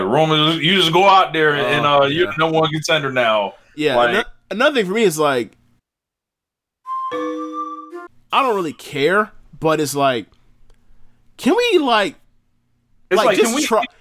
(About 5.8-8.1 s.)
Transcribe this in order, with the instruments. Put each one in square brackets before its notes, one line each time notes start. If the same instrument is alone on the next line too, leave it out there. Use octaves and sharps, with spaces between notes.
[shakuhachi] C6
[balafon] D#4 B4 [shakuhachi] D6
[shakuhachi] F4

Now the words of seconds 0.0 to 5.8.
Roman, you just go out there and uh, you're no one contender now. Yeah. Like- ano- another thing for me is like